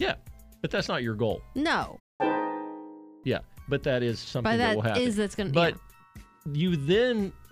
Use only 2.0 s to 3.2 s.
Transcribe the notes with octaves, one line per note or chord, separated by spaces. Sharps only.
D#4 G#4 B4 C5 G5 A5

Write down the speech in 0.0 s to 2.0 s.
Yeah. But that's not your goal. No.